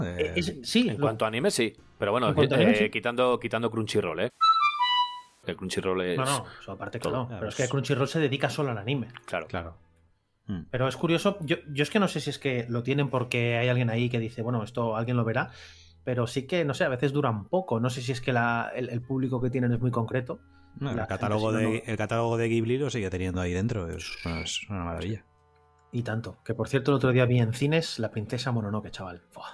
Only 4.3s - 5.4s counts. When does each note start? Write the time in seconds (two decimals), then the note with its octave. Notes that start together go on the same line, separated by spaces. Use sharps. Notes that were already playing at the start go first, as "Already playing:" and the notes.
4.41 E6
4.60 D6
4.79 B5